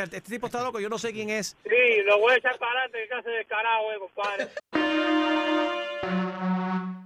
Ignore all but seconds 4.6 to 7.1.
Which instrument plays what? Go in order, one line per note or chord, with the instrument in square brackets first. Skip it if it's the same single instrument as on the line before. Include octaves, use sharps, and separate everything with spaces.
[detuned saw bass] D#4 [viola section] F4 D5
[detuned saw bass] F#3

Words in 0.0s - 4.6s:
Este tipo está loco. Yo no sé quién es. Sí, lo voy a echar para adelante, que hace descarado, eh, compadre.